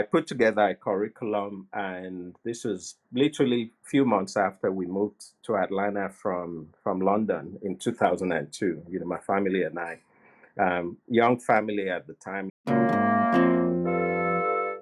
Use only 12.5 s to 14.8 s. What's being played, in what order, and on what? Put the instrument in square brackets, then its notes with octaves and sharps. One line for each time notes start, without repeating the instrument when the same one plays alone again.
[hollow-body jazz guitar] C#2 A#2 [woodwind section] F#2 A#3
[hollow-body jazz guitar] D#2 G#2
F2 F3 C4
[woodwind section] G2 F4 A4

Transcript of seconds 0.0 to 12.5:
put together a curriculum, and this was literally a few months after we moved to Atlanta from from London in 2002. You know, my family and I, um, young family at the time,